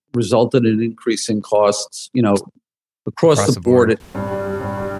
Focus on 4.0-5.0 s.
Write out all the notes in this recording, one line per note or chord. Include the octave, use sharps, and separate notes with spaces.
G2
G3
G3
G2
G3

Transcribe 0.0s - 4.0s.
resulted in increasing costs you know across, across the, the board, board.